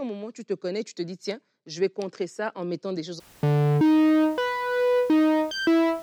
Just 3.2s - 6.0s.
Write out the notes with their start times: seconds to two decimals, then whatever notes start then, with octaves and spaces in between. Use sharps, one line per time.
3.43 D3
3.81 D#4
4.38 B4
5.10 D#4
5.51 G6
5.67 E4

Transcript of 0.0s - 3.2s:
moment, tu te connais, tu te dis, tiens, je vais contrer ça en mettant des choses